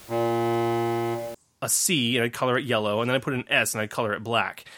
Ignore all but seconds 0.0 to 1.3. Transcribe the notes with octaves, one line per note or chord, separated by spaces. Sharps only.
A#2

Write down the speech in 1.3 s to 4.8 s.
a C and I'd color it yellow, and then I put an S and I'd color it black.